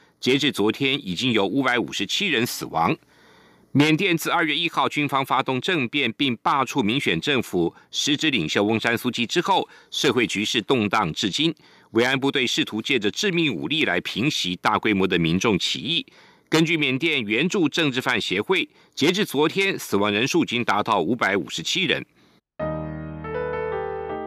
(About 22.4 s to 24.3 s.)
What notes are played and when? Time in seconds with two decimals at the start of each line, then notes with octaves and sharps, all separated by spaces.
22.59 D#2 D#3 G3 D#4 D#5
23.24 A4
23.34 B4
23.53 A4
23.72 G4
24.09 A3 D#4 G4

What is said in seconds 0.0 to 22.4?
截至昨天，已经有五百五十七人死亡。缅甸自二月一号军方发动政变并罢黜民选政府实质领袖翁山苏姬之后，社会局势动荡至今。维安部队试图借着致命武力来平息大规模的民众起义。根据缅甸援助政治犯协会，截至昨天，死亡人数已经达到五百五十七人。